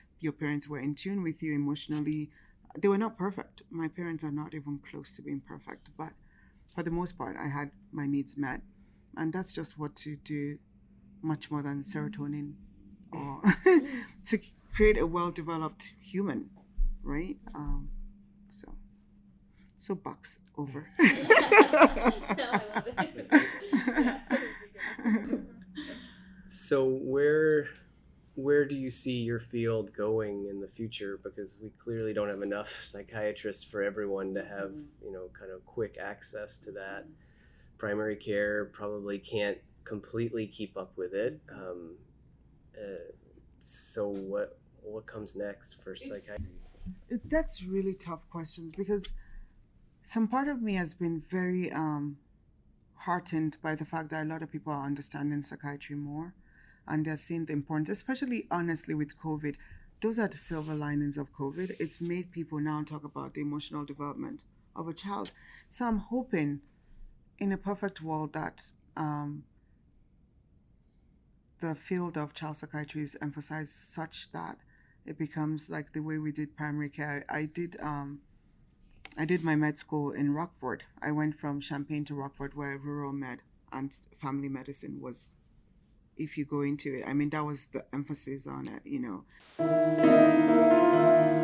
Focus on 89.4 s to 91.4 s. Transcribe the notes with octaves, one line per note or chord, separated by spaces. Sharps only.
D#3 E4
E4
A#3 D#4
A#3 E4
F4
D#3 E4